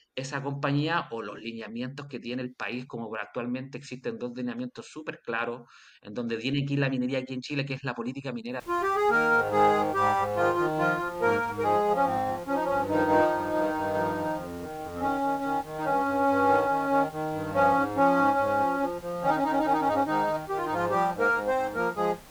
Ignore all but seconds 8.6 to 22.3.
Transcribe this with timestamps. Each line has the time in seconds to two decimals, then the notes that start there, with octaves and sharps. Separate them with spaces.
8.68 F4
8.82 G4
8.96 G#4
9.09 D#3 A#3 A#4
9.31 G#2
9.52 D#3 G#3 G#4
9.74 G#2
9.94 G#2 G3 G4
10.16 G#2
10.36 D#3 F3 F4
10.58 D#3
10.79 F3 F4
10.99 F3
11.21 G#2 A#3 A#4
11.43 G#2
11.59 A#4
11.63 F3 G#3 G#4
11.84 F3
11.96 C#4
12.05 G#2 C4
12.27 F3
12.47 F3 C#4
12.55 D#4
12.64 G2 C#4
12.89 D#3 F3 D#4
13.11 F3
13.31 G2
13.53 G2
13.74 G2
13.94 F3
14.16 D#3
14.37 F2
14.59 D#3
14.79 F2
14.95 C4
15.00 D#3 C#4
15.21 D#3
15.43 D#3
15.64 D#3
15.78 D#4
15.85 G2 C#4
16.05 G2
16.27 G2
16.48 D#3
16.69 D#3
16.90 D#3
17.12 D#3
17.32 G2
17.54 F3 C#4
17.74 G#2
17.96 F3 C#4
18.16 G#2
18.38 G#2
18.60 F3
18.80 F3
19.02 F3
19.22 D#3 C#4
19.29 D#4
19.36 C#4
19.43 D#3 D#4
19.52 C#4
19.59 D#4
19.64 D#3 C#4
19.73 D#4
19.81 C#4
19.86 G#2 D#4
19.95 C#4
20.06 G#2 D#3 D#4
20.27 D#3
20.49 D#3 G4
20.57 F4
20.66 D#4
20.69 G#2 F3 F4
20.90 F3 G3 G4
21.12 G#2
21.19 A#3 A#4
21.32 G#2
21.47 C4 C5
21.55 G#2
21.75 F3 A#3 A#4
21.96 F3 G#3 G#4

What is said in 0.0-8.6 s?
esa compañía o los lineamientos que tiene el país, como actualmente existen dos lineamientos súper claros, en donde tiene que ir la minería aquí en Chile, que es la política minera